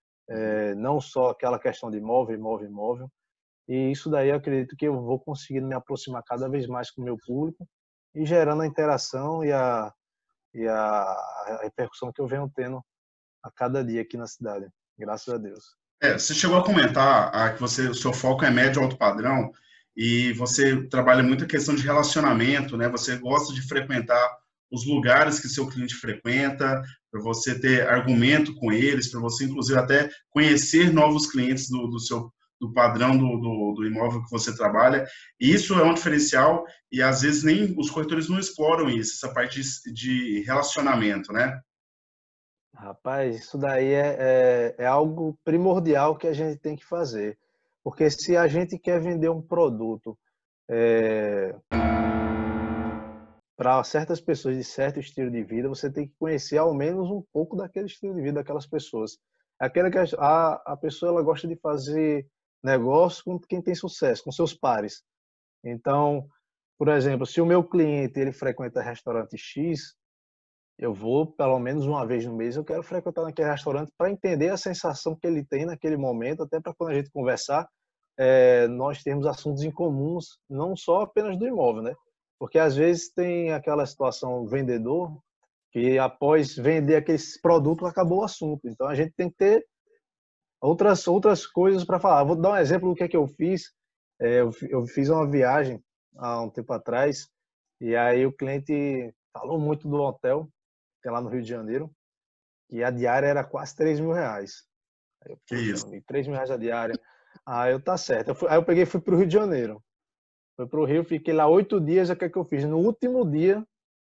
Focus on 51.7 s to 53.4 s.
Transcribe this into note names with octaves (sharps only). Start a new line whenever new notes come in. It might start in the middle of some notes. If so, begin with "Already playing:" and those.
F1 D#2 A2 E4 F4 C#7